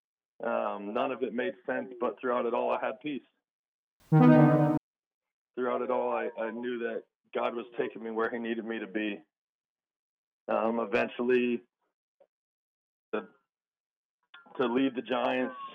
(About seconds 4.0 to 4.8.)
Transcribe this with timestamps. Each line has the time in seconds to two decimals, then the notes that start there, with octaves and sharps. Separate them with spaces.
4.12 D#3
4.19 B3
4.27 D#4
4.35 D3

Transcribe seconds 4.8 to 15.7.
Throughout it all, I, I knew that God was taking me where He needed me to be. Um, eventually, the, to lead the Giants